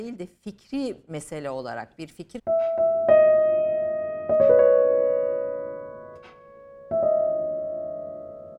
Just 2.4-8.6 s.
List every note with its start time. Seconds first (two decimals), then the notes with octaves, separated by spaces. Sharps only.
2.47 E5
2.78 E5
3.09 D#5
4.29 D#5
4.40 C#5
4.49 B4
4.59 C#5
6.91 E5
7.03 D#5